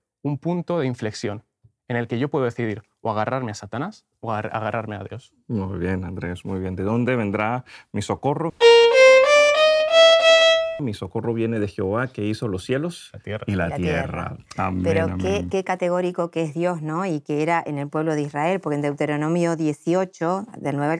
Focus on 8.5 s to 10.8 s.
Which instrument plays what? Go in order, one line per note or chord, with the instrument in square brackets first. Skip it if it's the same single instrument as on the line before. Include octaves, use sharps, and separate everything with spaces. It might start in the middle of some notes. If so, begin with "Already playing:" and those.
[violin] A#4
C5
D5
D#5
E5
E5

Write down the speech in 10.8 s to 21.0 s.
Mi socorro viene de Jehová que hizo los cielos La tierra. y la, La tierra. Amén, Pero qué, qué categórico que es Dios, ¿no? Y que era en el pueblo de Israel, porque en Deuteronomio 18, del 9 al